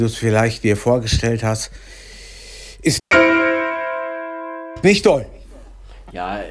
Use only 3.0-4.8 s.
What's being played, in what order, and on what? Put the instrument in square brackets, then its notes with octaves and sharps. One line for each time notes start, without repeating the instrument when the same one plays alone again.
[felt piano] E4 C5 F6 A#6 C#7 D7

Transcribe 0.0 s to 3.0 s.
es vielleicht dir vorgestellt hast, ist